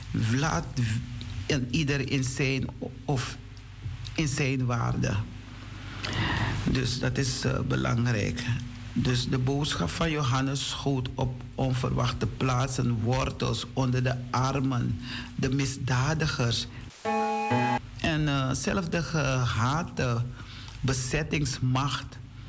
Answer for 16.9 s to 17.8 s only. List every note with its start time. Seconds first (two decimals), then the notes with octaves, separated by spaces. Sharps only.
17.05 A3 G#5
17.51 B2